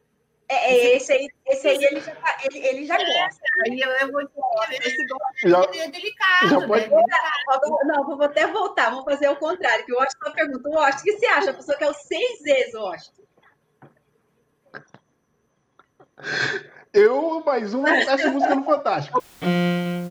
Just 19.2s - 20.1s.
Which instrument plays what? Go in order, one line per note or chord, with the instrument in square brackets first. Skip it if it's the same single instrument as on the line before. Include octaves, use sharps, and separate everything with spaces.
[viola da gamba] F3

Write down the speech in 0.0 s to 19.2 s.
É, é esse, aí, esse aí ele já, tá, ele, ele já gosta. Aí eu, eu vou dizer, esse gosto é delicado. Já pode... né? Não, vou até voltar, vamos fazer o contrário, que eu acho que uma pergunta, o o que você acha? A pessoa quer o seis vezes, acho. Eu, mais um, essa música no Fantástico.